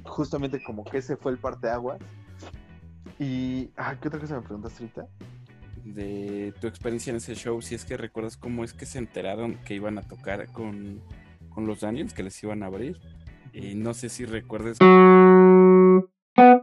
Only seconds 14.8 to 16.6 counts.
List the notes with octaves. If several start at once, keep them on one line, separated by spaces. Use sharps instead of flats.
F#3
B3